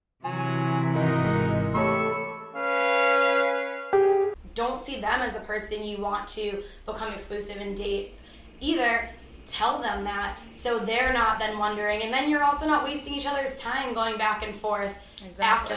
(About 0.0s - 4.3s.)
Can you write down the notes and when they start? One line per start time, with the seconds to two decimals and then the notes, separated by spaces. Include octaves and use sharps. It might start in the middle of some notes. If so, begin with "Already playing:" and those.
0.24 C3 E3 F#3 G#5
0.94 G#1 D#4 F#4 A#4 D#5
1.24 G#3
1.74 A3 G4 A4 C#5 B5 C#6 E6
2.55 C#4 B4 F5
3.93 G4 G#4